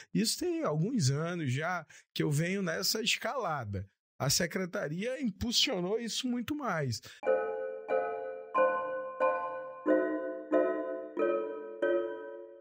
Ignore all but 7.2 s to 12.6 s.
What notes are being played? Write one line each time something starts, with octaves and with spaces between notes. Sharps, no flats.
A4 C5 F5 G#5
A4 C5 F5 G#5
C5 F5 A5 C6
C5 F5 A5 C6
D#4 F#4 A4 C5 E5
D#4 F#4 A4 C5 E5
F4 A4 C#5
F4 A4 C#5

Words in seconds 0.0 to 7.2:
Isso tem alguns anos já que eu venho nessa escalada. A secretaria impulsionou isso muito mais.